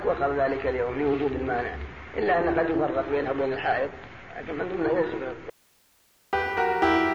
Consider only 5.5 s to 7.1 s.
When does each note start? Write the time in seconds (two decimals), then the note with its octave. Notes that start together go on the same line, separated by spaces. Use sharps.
6.33 G4 B4
6.57 F#4 A#4
6.82 E4 G4